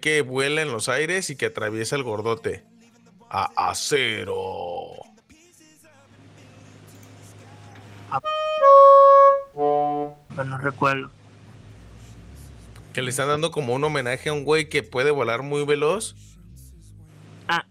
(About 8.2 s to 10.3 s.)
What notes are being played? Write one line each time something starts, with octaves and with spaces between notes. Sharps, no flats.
D#5
C#5
D3